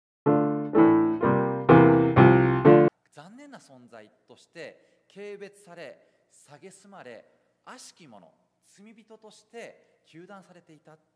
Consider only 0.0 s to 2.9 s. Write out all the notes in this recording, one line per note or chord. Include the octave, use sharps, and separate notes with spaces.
D3 A3 D4 F4
A2 E3 A3 D4
C3 G3 A#3 F4
E2 C3 E3 A#3
C2 C3 F3
D3 F3 A3 D4 F4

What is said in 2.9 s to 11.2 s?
残念な存在として軽蔑され蔑まれ悪しき者罪人として糾弾されていた